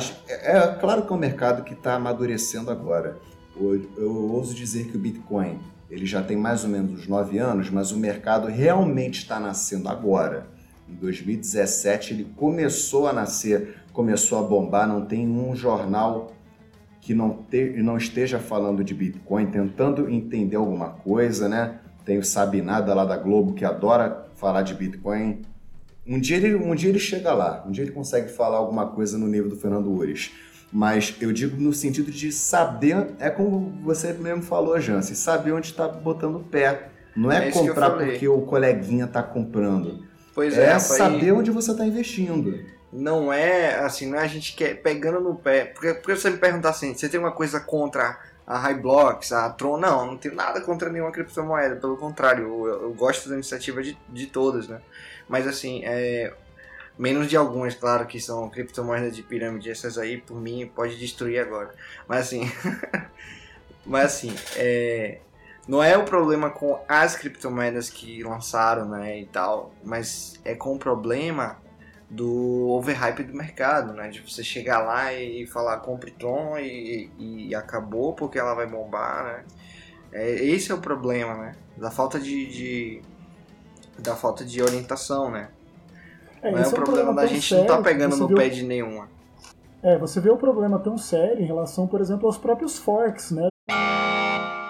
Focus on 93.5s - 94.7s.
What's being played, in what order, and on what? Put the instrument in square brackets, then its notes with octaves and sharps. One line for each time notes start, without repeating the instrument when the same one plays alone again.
[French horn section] A#2 F3 G#3 [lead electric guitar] F5 G5 [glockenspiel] G#5 D6 F6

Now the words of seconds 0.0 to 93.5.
é, é claro que é um mercado que está amadurecendo agora. Eu, eu ouso dizer que o Bitcoin ele já tem mais ou menos uns 9 anos, mas o mercado realmente está nascendo agora. Em 2017 ele começou a nascer, começou a bombar, não tem um jornal que não, te, não esteja falando de Bitcoin, tentando entender alguma coisa, né? Tem o Sabinada lá da Globo que adora falar de Bitcoin. Um dia, ele, um dia ele chega lá, um dia ele consegue falar alguma coisa no nível do Fernando Ures. Mas eu digo no sentido de saber, é como você mesmo falou, Jansen, saber onde está botando o pé. Não é, É comprar porque o coleguinha está comprando. pois É, é, saber onde você está investindo. não é assim, não é a gente quer pegando no pé. Porque, porque você me perguntar assim, você tem uma coisa contra a Highblocks, a Tron? Não, não tenho nada contra nenhuma criptomoeda, pelo contrário, eu, eu gosto da iniciativa de, de todas, né? Mas assim, é, Menos de algumas, claro, que são criptomoedas de pirâmide. Essas aí, por mim, pode destruir agora. Mas assim. mas assim, é, não é o problema com as criptomoedas que lançaram, né, e tal, mas é com o problema do overhype do mercado, né, de você chegar lá e falar compre Tron e, e acabou porque ela vai bombar, né. É, esse é o problema, né, da falta de, de da falta de orientação, né. É, não é o esse problema, da gente não tá pegando no viu... pé de nenhuma. É, você vê o problema tão sério em relação, por exemplo, aos próprios forks, né,